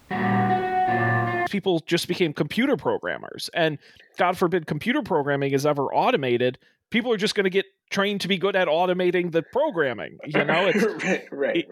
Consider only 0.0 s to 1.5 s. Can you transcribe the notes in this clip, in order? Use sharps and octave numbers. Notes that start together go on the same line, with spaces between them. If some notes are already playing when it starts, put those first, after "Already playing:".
A#2 G3 F#4
F#4
A#2 F#3 F4
F4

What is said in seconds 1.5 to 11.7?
people just became computer programmers. And God forbid computer programming is ever automated. People are just going to get trained to be good at automating the programming. You know, it's right, right, right.